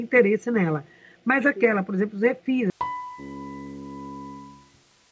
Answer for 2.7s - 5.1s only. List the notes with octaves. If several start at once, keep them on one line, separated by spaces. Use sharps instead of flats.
B5
C#2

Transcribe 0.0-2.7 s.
interesse nela. Mas aquela, por exemplo, os refis,